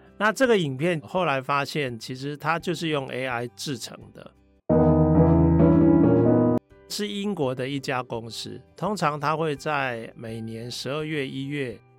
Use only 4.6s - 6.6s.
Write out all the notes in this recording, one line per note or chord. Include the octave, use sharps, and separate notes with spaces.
E2 D#3 B3 D#4
E2 C#3 E3
G2 E3 C#4 E4
C#4 E4
A#2 C#4
B3 D#4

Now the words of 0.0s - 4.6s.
那这个影片后来发现，其实它就是用 AI 制成的，